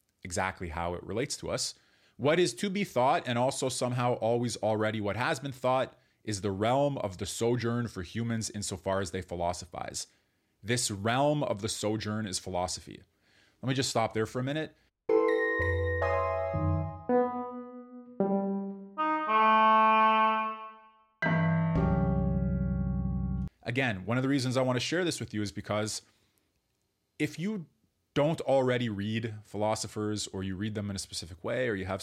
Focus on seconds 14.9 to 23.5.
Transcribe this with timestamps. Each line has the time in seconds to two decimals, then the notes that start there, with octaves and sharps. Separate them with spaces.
15.09 E4 G4 A4 B4 C6
15.28 A#6
15.59 F2 B4 A#6
16.02 C#5 E5 G#5 C6 D#6
16.54 F#2 D#3
17.09 B3
18.20 G3
18.98 D#4
19.29 A3
21.22 G2 E3 B6
21.75 C2 F#2 D3 C#4 G4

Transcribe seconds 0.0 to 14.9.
exactly how it relates to us. What is to be thought, and also somehow always already what has been thought, is the realm of the sojourn for humans insofar as they philosophize. This realm of the sojourn is philosophy. Let me just stop there for a minute.